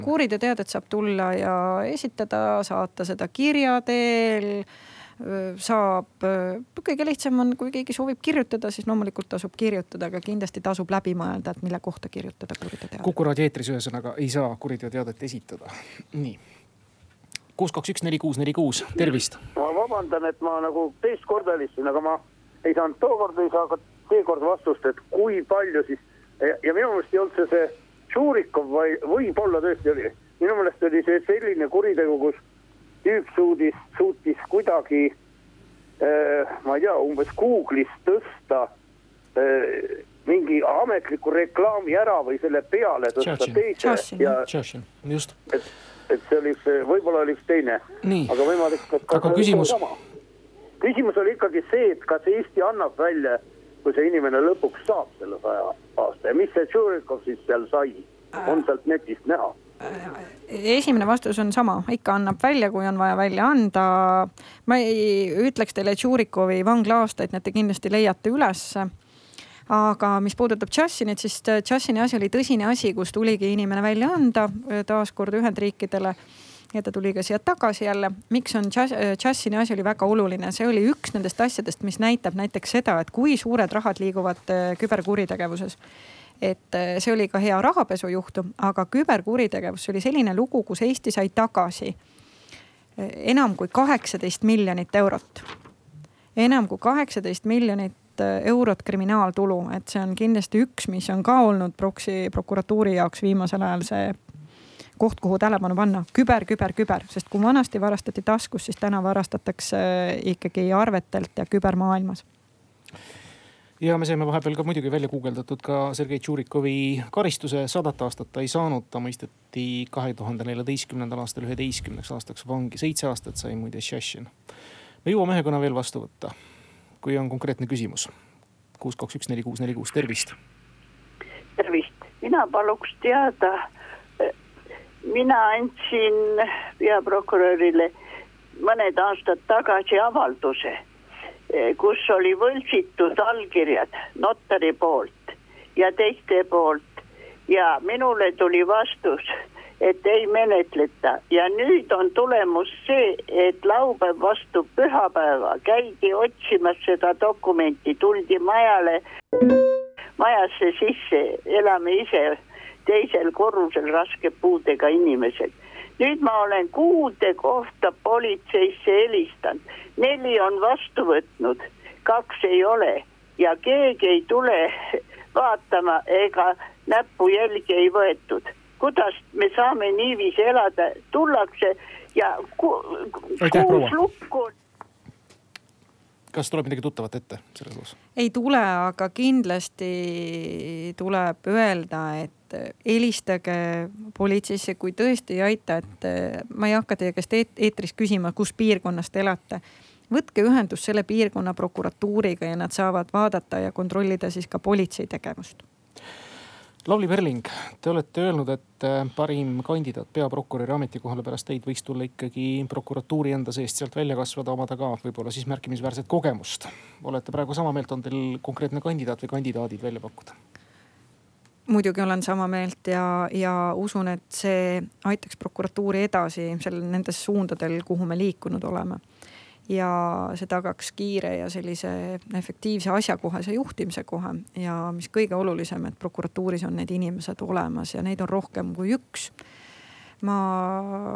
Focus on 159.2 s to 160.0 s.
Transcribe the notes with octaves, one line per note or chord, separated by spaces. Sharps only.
B4
B3
C5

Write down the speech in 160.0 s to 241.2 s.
majasse sisse, elame ise teisel korrusel raske puudega inimesed. Nüüd ma olen kuude kohta politseisse helistanud, neli on vastu võtnud kaks ei ole ja keegi ei tule vaatama ega näpujälgi ei võetud. kuidas me saame niiviisi elada, tullakse ja ku, Aitäh, kuus lukku. kas tuleb midagi tuttavat ette selles loos? ei tule, aga kindlasti tuleb öelda, et helistage politseisse, kui tõesti ei aita, et ma ei hakka teie käest eetris küsima, kus piirkonnas te elate võtke ühendust selle piirkonna prokuratuuriga ja nad saavad vaadata ja kontrollida siis ka politsei tegevust. Lavly Perling, te olete öelnud, et äh, parim kandidaat peaprokuröri ametikohale pärast teid võiks tulla ikkagi prokuratuuri enda seest sealt välja kasvada, omada ka võib-olla siis märkimisväärset kogemust. olete praegu sama meelt, on teil konkreetne kandidaat või kandidaadid välja pakkuda? muidugi olen sama meelt ja, ja usun, et see aitaks prokuratuuri edasi seal nendes suundadel, kuhu me liikunud oleme. Ja see tagaks kiire ja sellise efektiivse asjakohase juhtimise kohe ja mis kõige olulisem, et prokuratuuris on need inimesed olemas ja neid on rohkem kui üks. ma